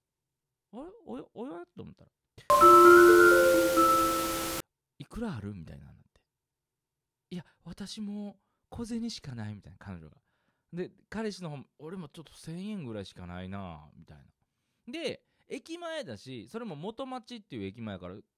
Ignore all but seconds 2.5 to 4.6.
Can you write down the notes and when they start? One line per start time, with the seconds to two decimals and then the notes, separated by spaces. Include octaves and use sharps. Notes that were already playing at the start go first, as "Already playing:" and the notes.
Already playing: D5 C6
2.61 F4 E6
2.85 F4 F6
2.97 F#6
3.07 A4 F#6
3.20 F6
3.31 C5
3.54 E4
3.77 E4 E6